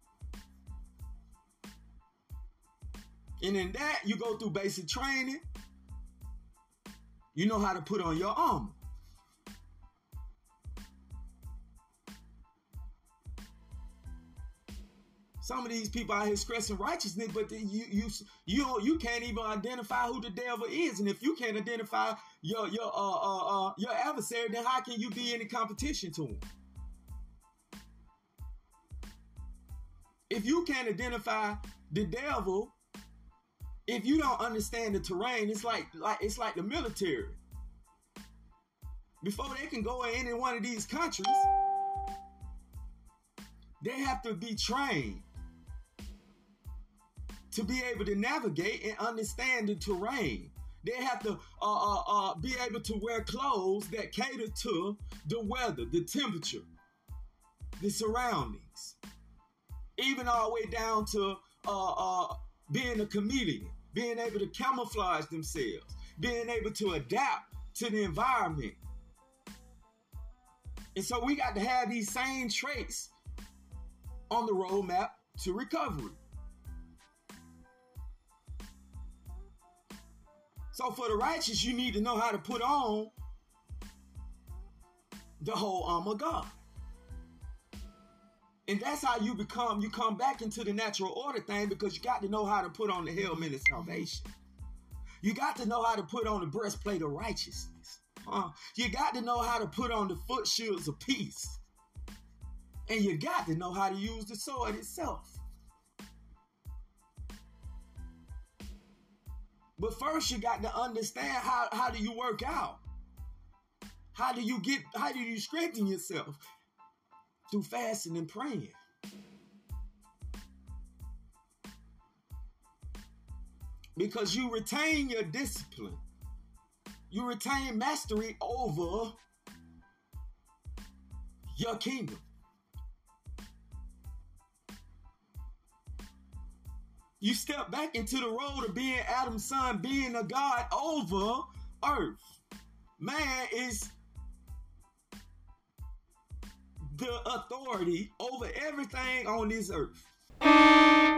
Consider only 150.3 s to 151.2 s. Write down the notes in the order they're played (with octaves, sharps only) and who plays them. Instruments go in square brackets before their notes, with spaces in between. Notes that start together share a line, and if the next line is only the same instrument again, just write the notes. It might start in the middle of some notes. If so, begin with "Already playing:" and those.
[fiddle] D4 D#4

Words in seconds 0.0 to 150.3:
And in that, you go through basic training. You know how to put on your armor. Some of these people out here expressing righteousness, but you you you you can't even identify who the devil is. And if you can't identify your your uh, uh, uh, your adversary, then how can you be in competition to him? If you can't identify the devil, if you don't understand the terrain, it's like like it's like the military. Before they can go in any one of these countries, they have to be trained to be able to navigate and understand the terrain. They have to uh, uh, uh, be able to wear clothes that cater to the weather, the temperature, the surroundings, even all the way down to uh, uh, being a chameleon, being able to camouflage themselves, being able to adapt to the environment. And so we got to have these same traits on the roadmap to recovery. So for the righteous, you need to know how to put on the whole armor of God. And that's how you become, you come back into the natural order thing because you got to know how to put on the helmet of salvation. You got to know how to put on the breastplate of righteousness. Huh? You got to know how to put on the foot shields of peace. And you got to know how to use the sword itself. But first you got to understand how, how do you work out? How do you get how do you strengthen yourself? Through fasting and praying. Because you retain your discipline. You retain mastery over your kingdom. You step back into the role of being Adam's son, being a God over earth. Man is the authority over everything on this earth.